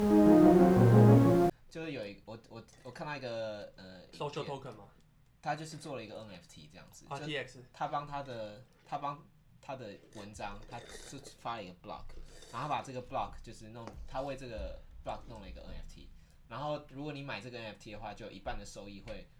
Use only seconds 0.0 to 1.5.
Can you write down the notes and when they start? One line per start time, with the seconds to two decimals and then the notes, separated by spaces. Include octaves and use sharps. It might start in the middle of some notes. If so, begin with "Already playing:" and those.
Already playing: G#3
0.10 D#4
0.26 F3
0.43 F#3
0.59 C4
0.76 A#2
0.92 G#3
1.08 C#4
1.25 F3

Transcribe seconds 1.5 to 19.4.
就是有一我我我看到一个呃 social token 吗？他就是做了一个 NFT 这样子，RTX，他帮他的他帮 他的文章，他是发了一个 block，然后他把这个 block 就是弄，他为这个 block 弄了一个 NFT，然后如果你买这个 NFT 的话，就有一半的收益会。